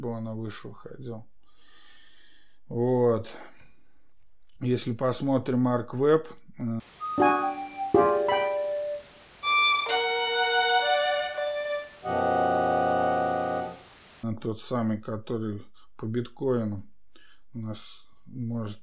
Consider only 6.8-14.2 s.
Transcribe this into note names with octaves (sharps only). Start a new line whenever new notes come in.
D#6
D4 F#4 G#5
G5
F4 G4 G#4 D5
G5 B5
D6
A#4 F#5
D5
D5
F#2 B2 F3 G4 D#5 F#5